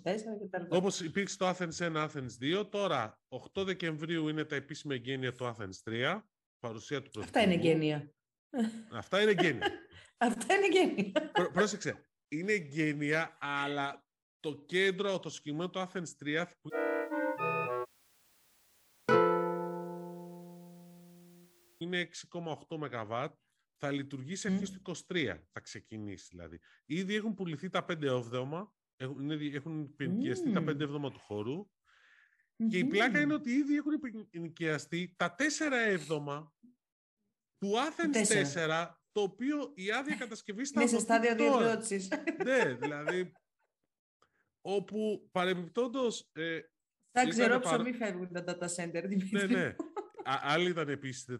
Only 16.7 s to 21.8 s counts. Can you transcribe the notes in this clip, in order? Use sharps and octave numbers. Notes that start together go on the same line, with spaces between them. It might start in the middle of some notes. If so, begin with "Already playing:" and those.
B3 D4 E4 A#4 D5 E5
D4 D#4 C5
C#2 C3 E3 A5 D#6
B2
F3 A4 B4